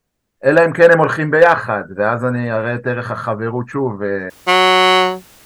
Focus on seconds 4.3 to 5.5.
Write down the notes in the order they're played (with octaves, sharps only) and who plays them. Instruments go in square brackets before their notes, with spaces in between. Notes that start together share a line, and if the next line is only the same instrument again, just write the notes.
[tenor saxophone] F#3